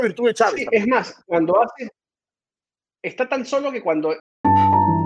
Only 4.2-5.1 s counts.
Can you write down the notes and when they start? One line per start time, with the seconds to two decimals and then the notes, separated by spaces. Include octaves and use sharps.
4.44 G2 A5
4.73 A#5
4.87 E3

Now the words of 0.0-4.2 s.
virtud de Chávez. es más, cuando hace, está tan solo que cuando